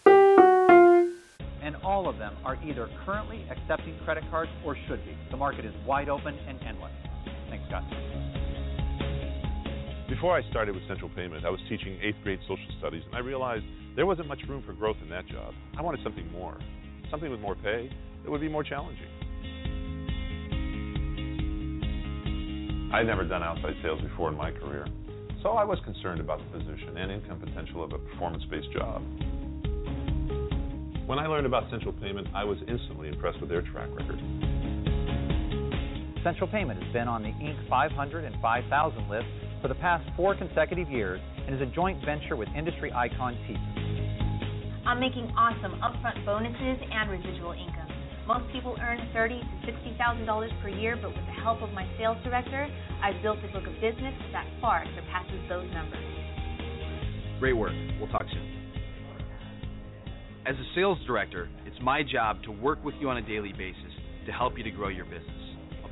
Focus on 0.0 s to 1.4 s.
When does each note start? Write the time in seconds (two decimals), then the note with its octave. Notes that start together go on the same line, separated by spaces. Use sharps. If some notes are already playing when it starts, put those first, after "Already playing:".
0.06 G4
0.38 F#4
0.69 F4